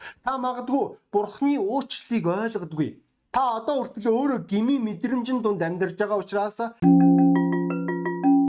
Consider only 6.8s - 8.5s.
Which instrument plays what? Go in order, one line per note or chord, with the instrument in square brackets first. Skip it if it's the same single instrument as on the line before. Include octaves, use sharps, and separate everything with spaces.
[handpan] F3 [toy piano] C#4
[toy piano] C#4
C#4
F4
F4
B4
F4
F4
C#4